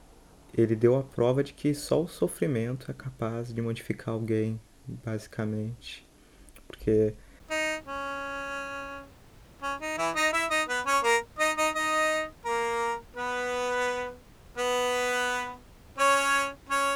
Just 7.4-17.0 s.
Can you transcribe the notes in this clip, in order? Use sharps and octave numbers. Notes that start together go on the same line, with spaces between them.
D#4
C#4
C#4
D#4
E3 E4
D#4 D#5
E4 E5
D#4 D#5
B3 B4
C#4 C#5
A#3 A#4
D#4 D#5
D#4 D#5
D#4 D#5
A#3 A#4
B3 B4
B3 B4
C#4 C#5
C#4 C#5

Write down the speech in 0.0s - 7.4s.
ele deu a prova de que só o sofrimento é capaz de modificar alguém, basicamente. Porque